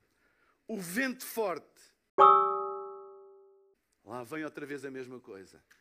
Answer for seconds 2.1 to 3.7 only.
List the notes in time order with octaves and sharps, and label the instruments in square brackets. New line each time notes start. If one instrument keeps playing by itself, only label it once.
[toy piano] G4 D5 G#5 C#6 D#6 E6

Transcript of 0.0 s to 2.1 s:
o vento forte,